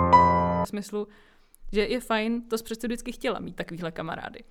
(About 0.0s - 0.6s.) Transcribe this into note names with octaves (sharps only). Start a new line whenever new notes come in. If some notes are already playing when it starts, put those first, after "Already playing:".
Already playing: F2 F3 C6
B5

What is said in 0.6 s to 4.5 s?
smyslu, že je fajn, to přece vždycky chtěla mít takovýhle kamarády.